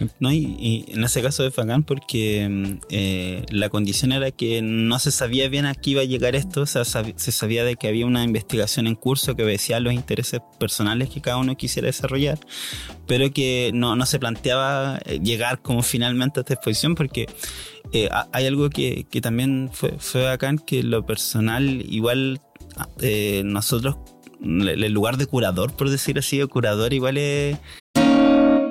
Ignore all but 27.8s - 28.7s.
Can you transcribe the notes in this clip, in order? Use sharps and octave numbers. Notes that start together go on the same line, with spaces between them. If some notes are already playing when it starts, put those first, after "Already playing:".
A#3 C#4 D#4